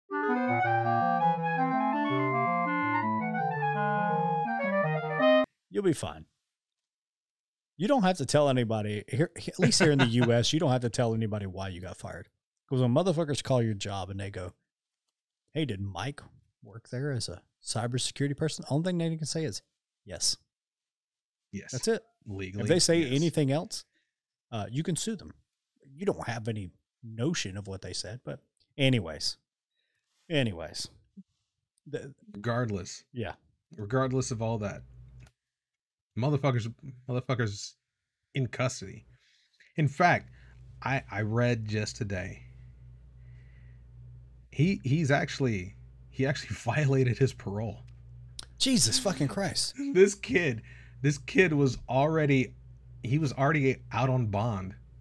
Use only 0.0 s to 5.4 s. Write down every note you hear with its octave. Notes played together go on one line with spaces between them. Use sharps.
D4 G4
G#4
B3
C5
A#2 F#5
F#5
A#2 G5
A#3 G5
F3
E3 G#5
E3
G#5
C4 G5
G5
A3
G#5
D4 A5
C#6
C3
C6
A#3
F3
D4
A2
A#5
A3 B5
E3 F#5
F#5
D3 G5
A5
D3
G#5
G#3 G#5
F3
D#3
D#3
A#3 G5
C#5
G3
D5
D#3 D#5
F5
D#3
D5
C4 D#5